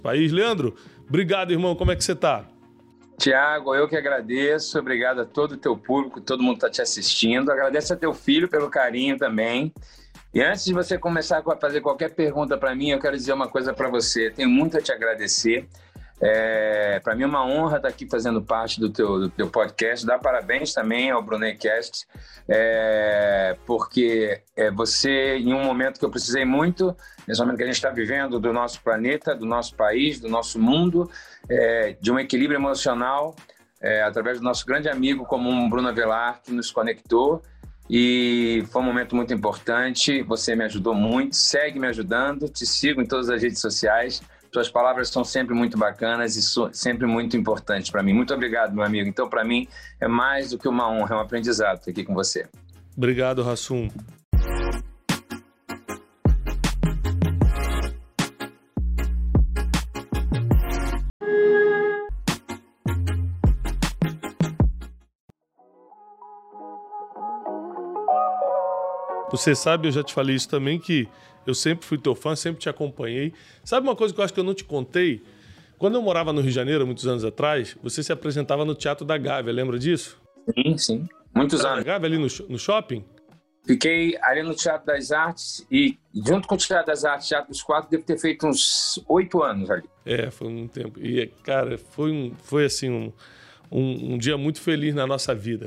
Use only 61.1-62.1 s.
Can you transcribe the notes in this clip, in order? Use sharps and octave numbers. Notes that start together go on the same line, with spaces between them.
G#4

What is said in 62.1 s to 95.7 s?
Você sabe, eu já te falei isso também, que eu sempre fui teu fã, sempre te acompanhei. Sabe uma coisa que eu acho que eu não te contei? Quando eu morava no Rio de Janeiro, muitos anos atrás, você se apresentava no Teatro da Gávea, lembra disso? Sim, sim. Muitos anos. Gávea, ali no, no shopping? Fiquei ali no Teatro das Artes e, junto com o Teatro das Artes, Teatro dos Quatro, devo ter feito uns oito anos ali. É, foi um tempo. E, cara, foi, um, foi assim, um, um, um dia muito feliz na nossa vida,